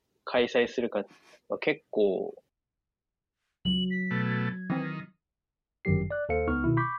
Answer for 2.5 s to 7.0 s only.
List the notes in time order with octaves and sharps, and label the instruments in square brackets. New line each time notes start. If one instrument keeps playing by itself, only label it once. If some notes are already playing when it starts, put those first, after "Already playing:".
[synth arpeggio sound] C#2 [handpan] F#3 [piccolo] F#7
[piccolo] B6
[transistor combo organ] B2 A3
[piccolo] G#6
[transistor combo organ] D#3 [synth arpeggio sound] E3 C4
[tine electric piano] G1 F#2 D#3 F#3 G4 C7
D5 F#6
D#2 A4 C5 F5 C#7
C#2 B3 D#4 C#6 F6
B2 D#3 E4
B5 C#6 D6 G6 B6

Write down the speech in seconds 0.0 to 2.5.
開催するかは結構、